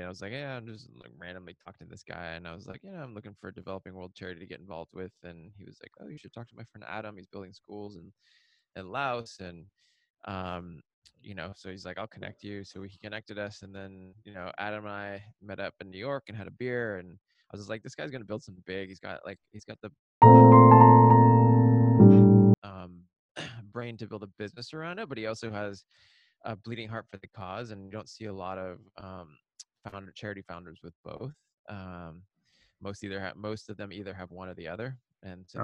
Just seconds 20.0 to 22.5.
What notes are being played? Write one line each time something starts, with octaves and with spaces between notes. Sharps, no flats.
A#2 A3 C4 A#5
C6
A5
A#5
A#5
A2 G3 D4